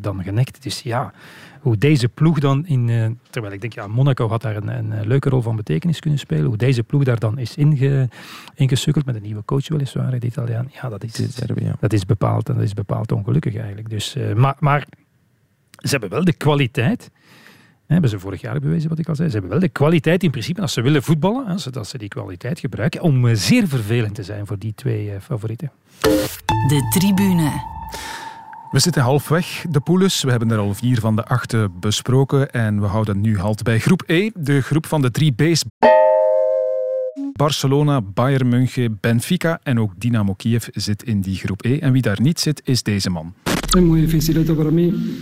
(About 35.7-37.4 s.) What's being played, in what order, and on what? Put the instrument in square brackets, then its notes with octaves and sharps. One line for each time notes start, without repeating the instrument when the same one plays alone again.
[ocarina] C5 [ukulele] D#5 A5
[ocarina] C#4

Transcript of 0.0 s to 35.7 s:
dan genekt. Dus ja, hoe deze ploeg dan in... eh, terwijl ik denk, ja, Monaco had daar een, een eh, leuke rol van betekenis kunnen spelen. Hoe deze ploeg daar dan is inge, ingesukkeld met een nieuwe coach weliswaar, de Italiaan. Ja, dat is, dat is, bepaald, dat is bepaald ongelukkig eigenlijk. Dus, eh, maar, maar ze hebben wel de kwaliteit... hè, Hebben ze vorig jaar bewezen wat ik al zei. Ze hebben wel de kwaliteit in principe, als ze willen voetballen, als ze, dat ze die kwaliteit gebruiken, om zeer vervelend te zijn voor die twee eh, favorieten. De tribune. We zitten halfweg, de poules. We hebben er al vier van de acht besproken. En we houden nu halt bij groep E. De groep van de drie B's.